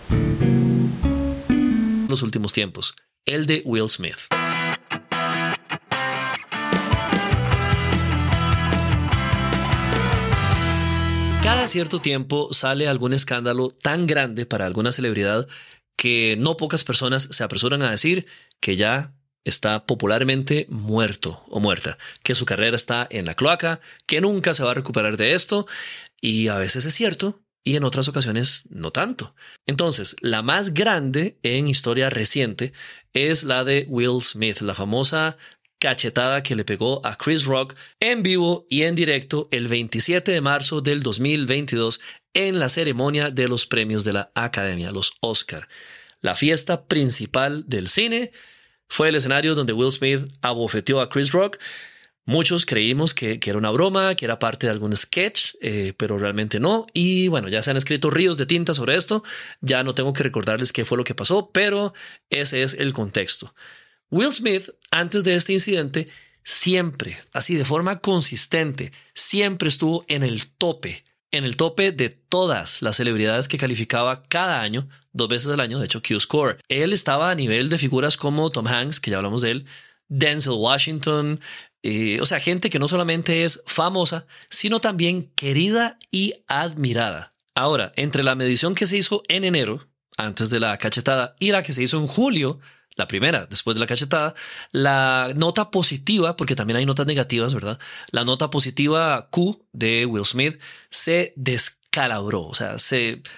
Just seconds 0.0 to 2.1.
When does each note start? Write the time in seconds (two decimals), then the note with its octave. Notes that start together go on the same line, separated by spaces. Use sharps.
0.10 D1 A#1 A2 D3
0.40 C3 E3 F#3 A#3
1.03 C#2 C#4
1.50 B3 C#4 D4
1.71 A3